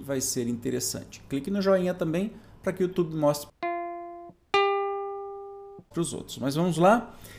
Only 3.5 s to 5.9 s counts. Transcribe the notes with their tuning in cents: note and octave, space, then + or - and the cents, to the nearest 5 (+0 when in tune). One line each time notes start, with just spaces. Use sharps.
F4 -20
G4 +25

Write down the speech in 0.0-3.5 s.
vai ser interessante. Clique no joinha também para que o YouTube mostre